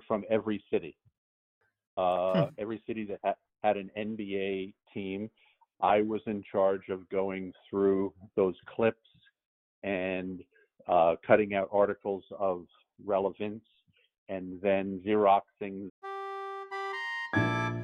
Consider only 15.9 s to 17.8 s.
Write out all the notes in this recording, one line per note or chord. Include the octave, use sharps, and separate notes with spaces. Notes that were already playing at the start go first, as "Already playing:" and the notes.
G4
G4 B5
A#5 C6
A#1 E4 A4 D6 G#6